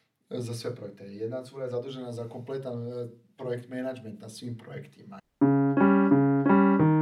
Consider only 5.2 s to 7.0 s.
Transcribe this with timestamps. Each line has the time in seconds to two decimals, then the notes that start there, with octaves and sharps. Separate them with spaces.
5.41 C#3
5.77 G3 C#4
6.11 C#3
6.46 G3 C#4
6.79 D#3